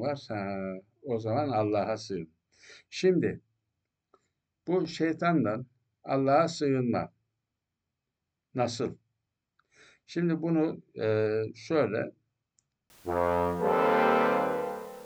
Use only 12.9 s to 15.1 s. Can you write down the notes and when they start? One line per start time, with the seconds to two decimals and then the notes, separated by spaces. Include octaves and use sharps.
13.06 F2
13.61 D#2 G3 A#3 C4 A4 B4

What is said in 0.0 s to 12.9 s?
var ha, o zaman Allah'a sığın. Şimdi bu şeytandan Allah'a sığınma. Nasıl? Şimdi bunu e, şöyle